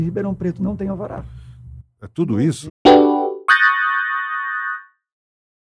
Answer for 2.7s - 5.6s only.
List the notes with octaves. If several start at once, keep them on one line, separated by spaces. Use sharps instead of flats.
D4 F#4 G4 A4 B4
C#6 D#6 F#6 G6 A6 A#6